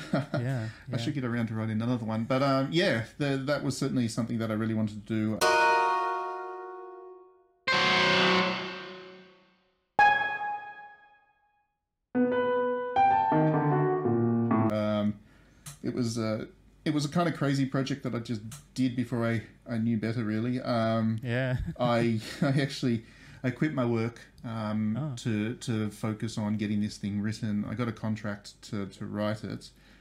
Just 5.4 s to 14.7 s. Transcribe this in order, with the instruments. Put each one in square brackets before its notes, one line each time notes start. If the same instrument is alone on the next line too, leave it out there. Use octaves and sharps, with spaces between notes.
[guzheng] F4 F#4 A#4 D#5
[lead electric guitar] F#3 C5
[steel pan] G#5
[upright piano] B3
B4
G5
A5
D#3
D3
F#4
A#2
A2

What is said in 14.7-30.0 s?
Um, it was uh, it was a kind of crazy project that I just did before I, I knew better. Really, um, Yeah. I I actually I quit my work um, Oh. to to focus on getting this thing written. I got a contract to to write it